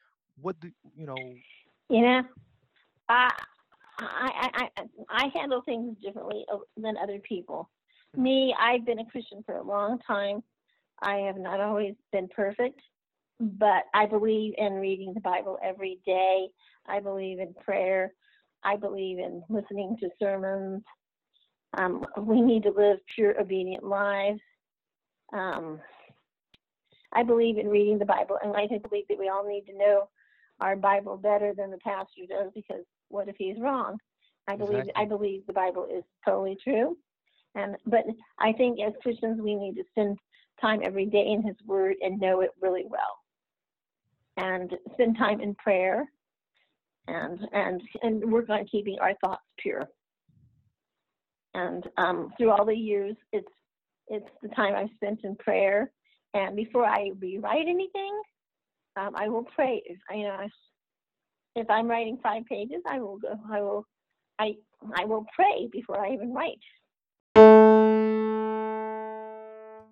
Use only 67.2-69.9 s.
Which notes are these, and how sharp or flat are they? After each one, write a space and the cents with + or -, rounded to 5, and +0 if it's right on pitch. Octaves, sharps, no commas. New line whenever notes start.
A3 -15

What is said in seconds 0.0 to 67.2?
what do you know You know, I I I I, I handle things differently than other people. Me, I've been a Christian for a long time. I have not always been perfect, but I believe in reading the Bible every day. I believe in prayer. I believe in listening to sermons. Um, we need to live pure, obedient lives. Um, I believe in reading the Bible, and I believe that we all need to know our Bible better than the pastor does because what if he's wrong? I believe Exactly. I believe the Bible is totally true, and but I think as Christians we need to spend time every day in His Word and know it really well, and spend time in prayer, and and and work on keeping our thoughts pure. And um, through all the years, it's it's the time I've spent in prayer. And before I rewrite anything, um, I will pray. If, you know, if- I'm writing five pages, I will go. I will, I I will pray before I even write.